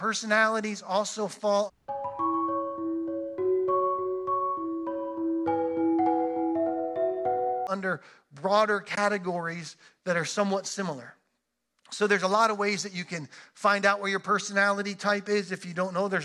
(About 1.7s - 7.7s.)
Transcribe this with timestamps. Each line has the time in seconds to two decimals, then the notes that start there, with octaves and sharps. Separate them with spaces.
1.88 C#5 G#5
2.04 B5
2.19 E4 C#6
2.34 C#6
2.48 C#5
2.78 E4
3.08 C#5
3.38 F#4
3.68 C#5 C#6
3.98 F#4
4.27 C#5 C#6
4.57 E4
4.87 C#5 B5
5.17 E4
5.46 B4 G#5
5.77 E4
5.99 F#5
6.06 B4 G#5
6.36 E4
6.55 E5
6.66 B4 F#5
6.96 F#4 E5
7.25 B4 F#5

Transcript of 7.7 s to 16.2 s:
under broader categories that are somewhat similar. So there's a lot of ways that you can find out where your personality type is. If you don't know, there's